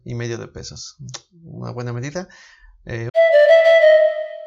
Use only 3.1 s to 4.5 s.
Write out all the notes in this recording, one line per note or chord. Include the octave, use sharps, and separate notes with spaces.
E5
D5
E5
E5
D#5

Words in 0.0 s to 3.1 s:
y medio de pesos. Una buena medida. Eh,